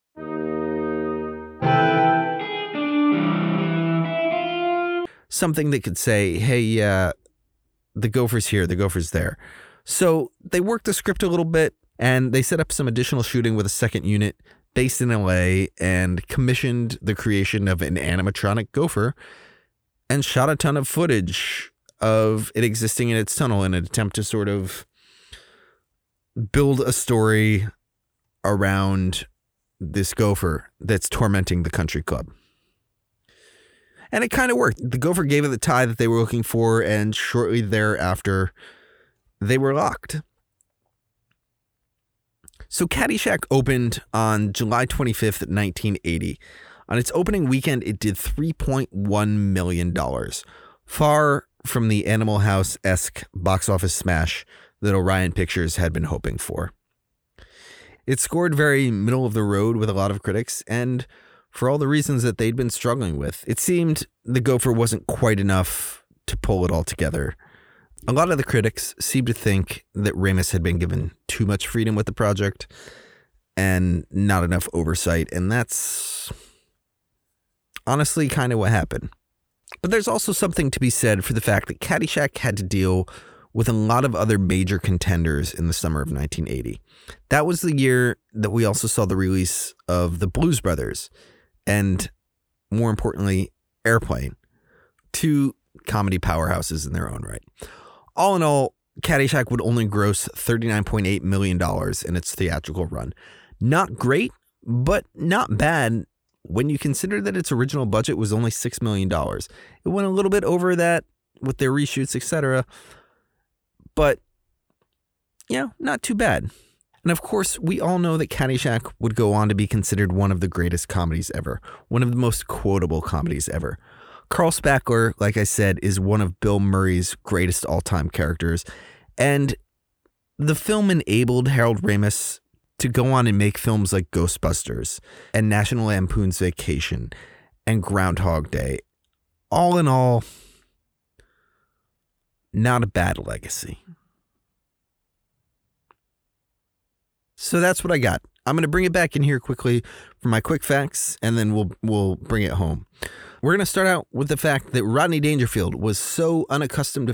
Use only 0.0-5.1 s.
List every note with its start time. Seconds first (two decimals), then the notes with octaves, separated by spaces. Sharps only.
0.18 D#2 D#4
1.62 C3 D#3 E3 A4 B4 G5
2.41 G#4
2.75 D4
3.12 E3 G3
3.58 E3
4.05 E4
4.32 F4